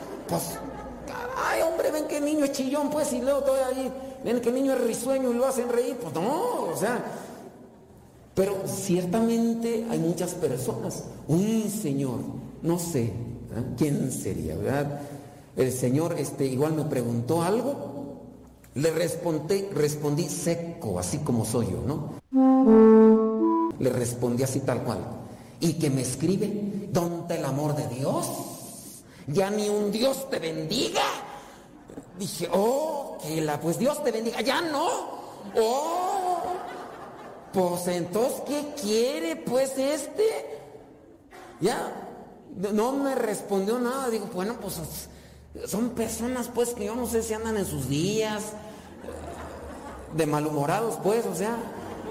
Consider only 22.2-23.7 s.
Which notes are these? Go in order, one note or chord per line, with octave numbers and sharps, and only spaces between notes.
C4
A3
E4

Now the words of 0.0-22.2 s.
pues, ay hombre, ven que el niño es chillón, pues, y luego todo ahí, ven que el niño es risueño y lo hacen reír, pues no, o sea, pero ciertamente hay muchas personas, un señor, no sé, ¿eh? quién sería, ¿verdad? El señor este, igual me preguntó algo le respondí, respondí seco, así como soy yo, ¿no?